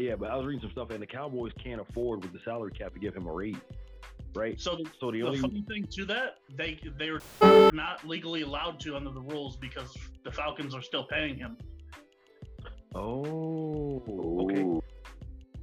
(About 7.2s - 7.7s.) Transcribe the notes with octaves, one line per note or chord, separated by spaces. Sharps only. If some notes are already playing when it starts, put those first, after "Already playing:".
G3 A4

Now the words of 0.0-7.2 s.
yeah, but I was reading some stuff, and the Cowboys can't afford with the salary cap to give him a raise, right? so the, So the the only funny thing to that, they they're